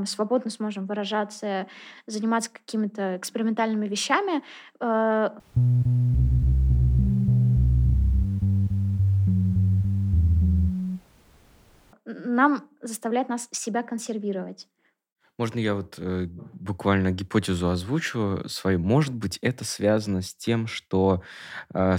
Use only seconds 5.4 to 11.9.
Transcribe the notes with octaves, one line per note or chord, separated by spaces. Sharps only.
B2
B2
C2
C2
B2
G3
B2
C2
G2
G2
G2
G2
G2
F#3
G2
G2
E2
F#3